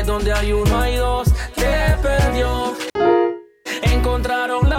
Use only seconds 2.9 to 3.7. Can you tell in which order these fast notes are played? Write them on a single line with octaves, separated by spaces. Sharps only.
G#4 F4 A#4